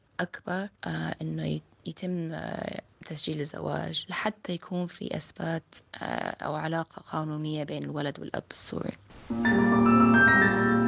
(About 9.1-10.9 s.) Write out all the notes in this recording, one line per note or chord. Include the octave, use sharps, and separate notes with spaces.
A#2
A6
G3
D6
A#2 D6
E6
C4
E6
A#2 G6
A#6
G3
A6
A#2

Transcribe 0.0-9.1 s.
أكبر آه إنه يتم آه تسجيل الزواج لحتى يكون في إثبات أو علاقة قانونية بين الولد والأب السوري.